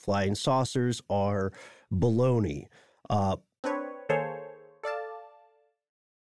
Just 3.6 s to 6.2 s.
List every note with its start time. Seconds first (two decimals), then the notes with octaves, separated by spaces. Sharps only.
3.64 C4 D4 B4 C#5
4.09 D#3 A#3 G#4 A4 C5 C#5
4.83 A4 D5 F5 A5